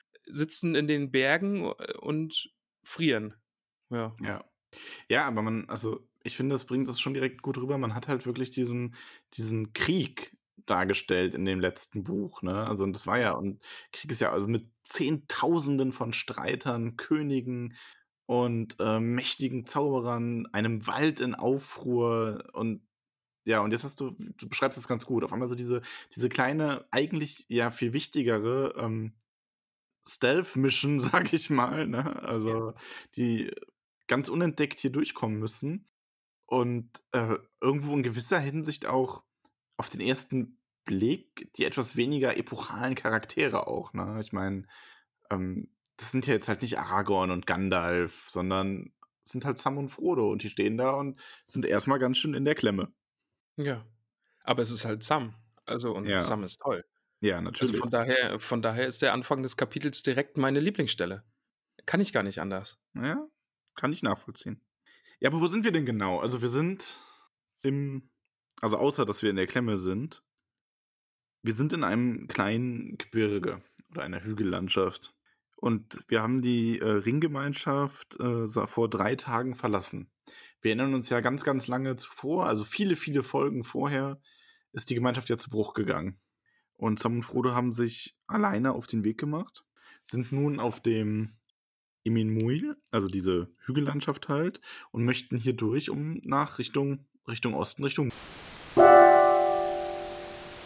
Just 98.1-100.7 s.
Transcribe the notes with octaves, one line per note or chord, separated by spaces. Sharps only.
F4 G4 D5 E5 F#5